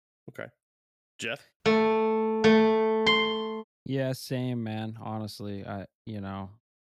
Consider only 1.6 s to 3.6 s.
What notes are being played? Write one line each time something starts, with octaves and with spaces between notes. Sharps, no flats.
A3
A3
C6